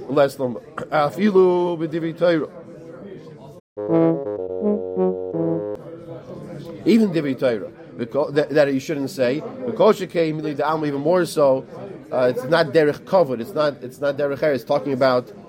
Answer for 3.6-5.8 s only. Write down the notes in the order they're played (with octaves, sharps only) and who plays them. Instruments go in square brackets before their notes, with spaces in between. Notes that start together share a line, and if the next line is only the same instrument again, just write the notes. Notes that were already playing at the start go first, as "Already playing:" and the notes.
[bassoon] G#2
[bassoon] A2 [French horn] E3
[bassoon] C#3
C#3
G#2
F#2
F#2
[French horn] G#3
F#3
[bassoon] G#2 [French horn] E3